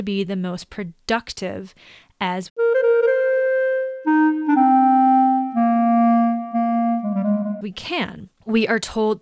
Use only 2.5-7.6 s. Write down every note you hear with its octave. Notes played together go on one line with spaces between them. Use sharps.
A#4
C5
A#4
A#4
C5
D#4
D4
C4
A#3
A#3
G#3
G3
G#3
G#3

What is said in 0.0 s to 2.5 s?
be the most productive as